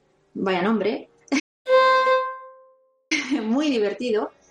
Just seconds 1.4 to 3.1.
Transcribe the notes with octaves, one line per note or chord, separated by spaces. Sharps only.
C5